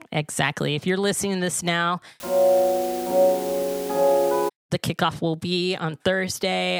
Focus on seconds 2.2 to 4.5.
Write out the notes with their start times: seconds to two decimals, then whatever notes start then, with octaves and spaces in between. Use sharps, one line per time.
2.23 B2 F#3 F4
3.06 C#3 F#3
3.89 C#3 F3 G#4
4.31 B4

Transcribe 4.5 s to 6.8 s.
the kickoff will be on Thursday.